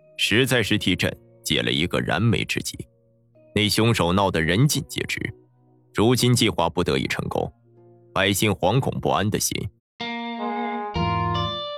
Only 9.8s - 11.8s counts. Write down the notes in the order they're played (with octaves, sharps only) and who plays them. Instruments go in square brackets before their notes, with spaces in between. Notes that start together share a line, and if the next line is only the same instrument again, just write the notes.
[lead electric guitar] A#3
[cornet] G#3
[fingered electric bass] E2 G#2 [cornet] F4 [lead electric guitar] A#4
[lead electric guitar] D5